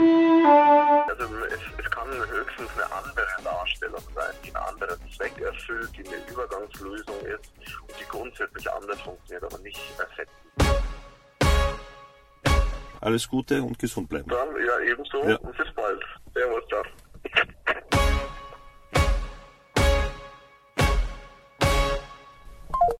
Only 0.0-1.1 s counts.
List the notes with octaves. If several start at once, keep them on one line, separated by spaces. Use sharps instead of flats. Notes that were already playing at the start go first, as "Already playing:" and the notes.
Already playing: E4
D4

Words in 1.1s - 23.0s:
also es, es kann höchstens eine andere Darstellung sein, die einen anderen Zweck erfüllt, die eine Übergangslösung ist und die grundsätzlich anders funktioniert, aber nicht ersetzen. Alles Gute und gesund bleiben. Dann, ja, ebenso Ja. und bis bald. Servus, ciao.